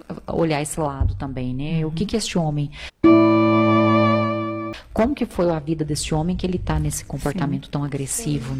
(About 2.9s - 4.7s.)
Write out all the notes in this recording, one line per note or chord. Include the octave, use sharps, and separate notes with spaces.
A2 E4 D5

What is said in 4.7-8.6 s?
como que foi a vida desse homem que ele está nesse comportamento Sim. tão agressivo, Sim.